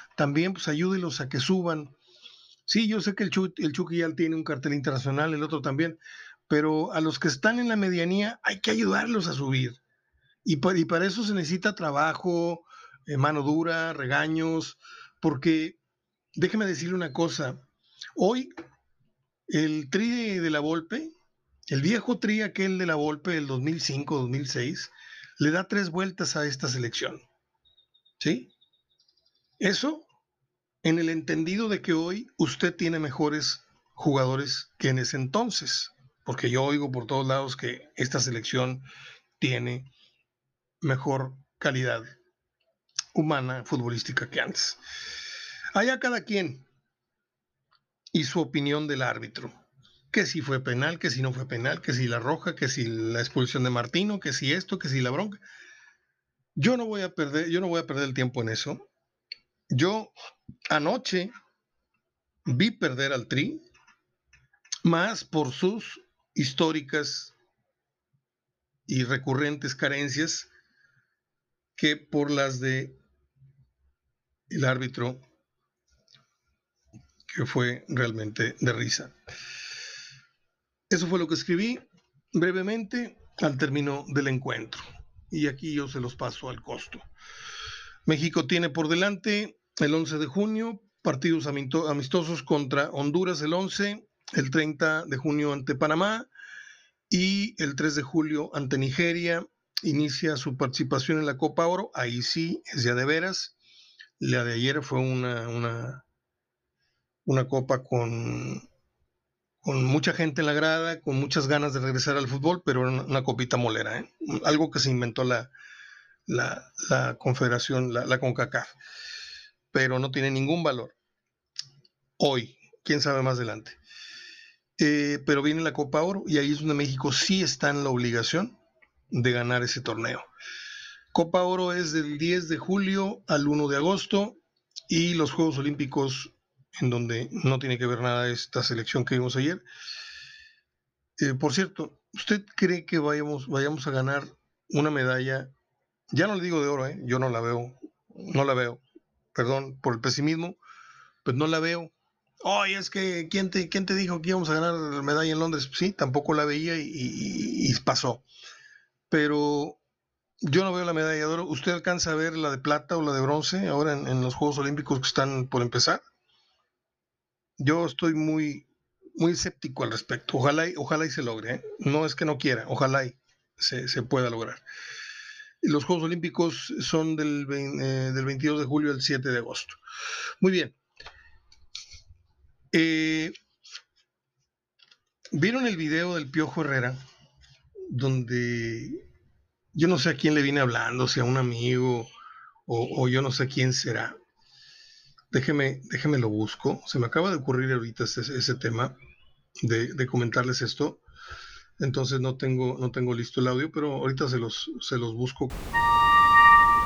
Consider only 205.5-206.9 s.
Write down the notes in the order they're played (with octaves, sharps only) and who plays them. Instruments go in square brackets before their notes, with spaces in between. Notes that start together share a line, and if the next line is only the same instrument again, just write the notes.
[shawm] A#5 [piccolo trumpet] D6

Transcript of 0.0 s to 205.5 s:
también pues ayúdelos a que suban. Sí, yo sé que el, el Chucky ya tiene un cartel internacional, el otro también, pero a los que están en la medianía hay que ayudarlos a subir. Y, para eso se necesita trabajo, eh, mano dura, regaños, porque déjeme decirle una cosa, hoy el tri de la Volpe, el viejo tri aquel de la Volpe del 2005-2006, le da tres vueltas a esta selección. ¿Sí? Eso en el entendido de que hoy usted tiene mejores jugadores que en ese entonces porque yo oigo por todos lados que esta selección tiene mejor calidad humana futbolística que antes. Allá cada quien y su opinión del árbitro. Que si fue penal, que si no fue penal, que si la roja, que si la expulsión de Martino, que si esto, que si la bronca. Yo no voy a perder, yo no voy a perder el tiempo en eso. Yo anoche vi perder al Tri más por sus históricas y recurrentes carencias que por las de el árbitro que fue realmente de risa. Eso fue lo que escribí brevemente al término del encuentro. Y aquí yo se los paso al costo. México tiene por delante el 11 de junio partidos amistosos contra Honduras el 11, el 30 de junio ante Panamá y el 3 de julio ante Nigeria. Inicia su participación en la Copa Oro. Ahí sí, es ya de veras. La de ayer fue una, una, una copa con, con mucha gente en la grada, con muchas ganas de regresar al fútbol, pero una, una copita molera. ¿eh? Algo que se inventó la, la, confederación, la, la CONCACAF. Pero no tiene ningún valor. Hoy, quién sabe más adelante. Eh, pero viene la Copa Oro y ahí es donde México sí está en la obligación de ganar ese torneo. Copa Oro es del 10 de julio al 1 de agosto y los Juegos Olímpicos, en donde no tiene que ver nada esta selección que vimos ayer. Eh, por cierto, ¿usted cree que vayamos, vayamos a ganar una medalla? Ya no le digo de oro, ¿eh? yo no la veo, no la veo, perdón por el pesimismo, pues no la veo Oye, es que ¿quién te, ¿quién te dijo que íbamos a ganar la medalla en Londres? Sí, tampoco la veía y, pasó. Pero yo no veo la medalla de oro. ¿Usted alcanza a ver la de plata o la de bronce ahora en, los Juegos Olímpicos que están por empezar? Yo estoy muy, muy escéptico al respecto. Ojalá y, ojalá y se logre. ¿eh? No es que no quiera, ojalá y se, se pueda lograr. Los Juegos Olímpicos son del, eh, del 22 de julio al 7 de agosto. Muy bien. Eh, ¿Vieron el video del Piojo Herrera? Donde yo no sé a quién le viene hablando, si a un amigo o, yo no sé quién será. Déjeme, déjeme lo busco. Se me acaba de ocurrir ahorita ese, tema de, de, comentarles esto. Entonces no tengo, no tengo listo el audio, pero ahorita se los, se los busco